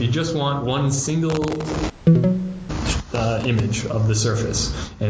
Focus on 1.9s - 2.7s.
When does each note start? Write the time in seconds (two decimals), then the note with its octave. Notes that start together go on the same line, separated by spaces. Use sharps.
2.07 E3
2.15 B2
2.24 F#3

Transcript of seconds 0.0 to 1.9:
you just want one single